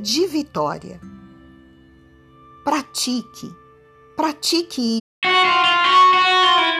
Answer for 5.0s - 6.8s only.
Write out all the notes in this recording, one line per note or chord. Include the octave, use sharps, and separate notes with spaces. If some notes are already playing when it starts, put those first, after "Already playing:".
F#4
F4
F4
F#4
F#4
F4
E4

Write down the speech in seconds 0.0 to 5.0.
de vitória. Pratique, pratique